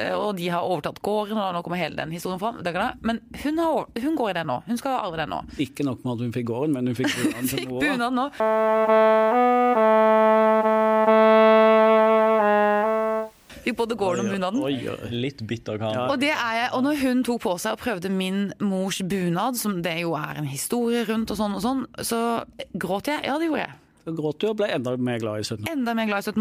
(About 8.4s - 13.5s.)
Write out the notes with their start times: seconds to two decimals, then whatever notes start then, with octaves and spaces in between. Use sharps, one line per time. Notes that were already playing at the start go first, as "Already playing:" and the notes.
Already playing: A3
8.87 A3
9.32 B3
9.75 A3
10.63 A3
11.07 A3
12.40 G#3
12.83 A3